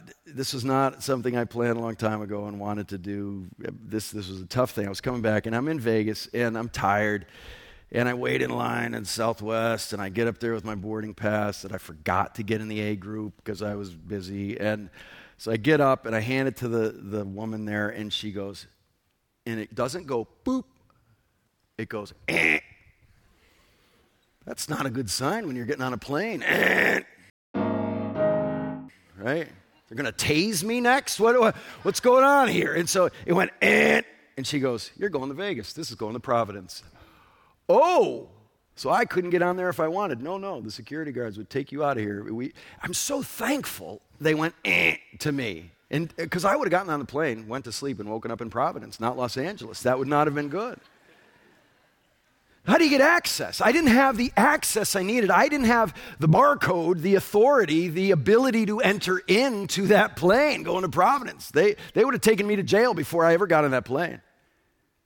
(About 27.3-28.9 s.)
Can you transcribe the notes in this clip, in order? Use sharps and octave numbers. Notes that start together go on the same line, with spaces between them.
A#1 G#2 F3 A#3 C#4
F1 F2 D#3 G#3 D#4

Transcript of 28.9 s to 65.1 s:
right? They're going to tase me next? What, what, what's going on here? And so it went, eh. And she goes, You're going to Vegas. This is going to Providence. Oh, so I couldn't get on there if I wanted. No, no, the security guards would take you out of here. We, I'm so thankful they went eh, to me. And because I would have gotten on the plane, went to sleep, and woken up in Providence, not Los Angeles. That would not have been good. How do you get access? I didn't have the access I needed. I didn't have the barcode, the authority, the ability to enter into that plane going to Providence. They, they would have taken me to jail before I ever got on that plane.